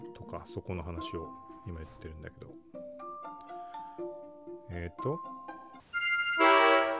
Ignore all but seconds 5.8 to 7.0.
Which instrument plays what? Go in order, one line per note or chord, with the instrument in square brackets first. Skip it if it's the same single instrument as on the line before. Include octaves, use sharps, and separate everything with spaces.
[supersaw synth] F6 C7
[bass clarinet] E4 [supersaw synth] G4 A#4 C#5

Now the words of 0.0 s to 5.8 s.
とか、そこの話を今言ってるんだけど。えっ、ー、と、